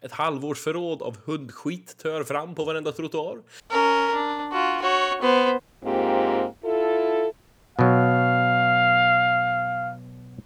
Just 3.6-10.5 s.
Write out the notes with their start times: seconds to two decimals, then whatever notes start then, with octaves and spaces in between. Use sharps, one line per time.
3.71 C#4 A#4
4.15 D4
4.52 F4 F#4
4.81 F#4 C#5
5.21 B3 C5
5.84 G#2 A#3 C4 F4 G4
6.65 E4 F4 A4
7.79 B2 F#3 F5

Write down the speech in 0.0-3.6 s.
Ett halvårsförråd av hundskit tör fram på varenda trottoar